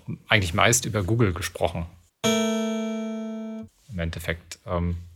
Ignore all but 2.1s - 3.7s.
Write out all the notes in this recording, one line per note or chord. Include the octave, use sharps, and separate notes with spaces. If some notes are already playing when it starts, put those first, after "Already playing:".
A3 A#4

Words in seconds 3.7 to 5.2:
Im Endeffekt ähm,